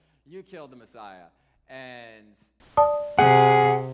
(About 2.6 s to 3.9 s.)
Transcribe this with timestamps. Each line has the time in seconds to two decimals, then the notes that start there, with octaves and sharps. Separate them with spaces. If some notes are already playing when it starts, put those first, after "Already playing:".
2.77 D5 A5 D#6
3.19 C3 G#4 F#5